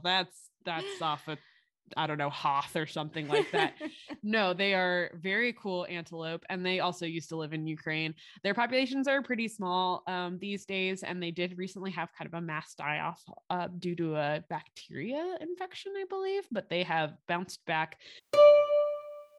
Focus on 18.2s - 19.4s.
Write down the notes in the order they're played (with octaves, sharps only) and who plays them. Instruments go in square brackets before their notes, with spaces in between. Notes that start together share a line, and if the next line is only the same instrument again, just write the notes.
[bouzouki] D5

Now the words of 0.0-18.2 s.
That's that's off a I don't know, Hoth or something like that. no, they are very cool antelope, and they also used to live in Ukraine. Their populations are pretty small um, these days, and they did recently have kind of a mass die off uh, due to a bacteria infection, I believe. But they have bounced back.